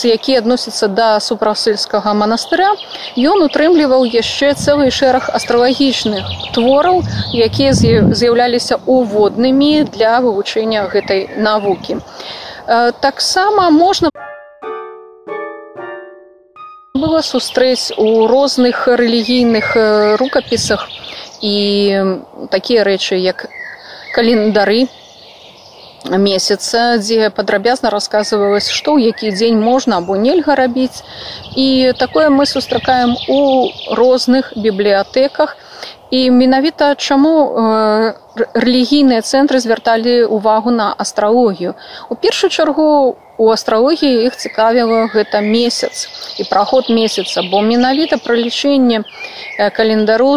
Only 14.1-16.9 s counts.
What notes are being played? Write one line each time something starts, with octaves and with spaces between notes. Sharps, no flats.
D5 F5 G#5
F#4 A4 F#5 G5 D6 D#6
E4 G#4 A4 D5 C#6 D6
F4 F#4 D5 F5 G5 A#5
D#6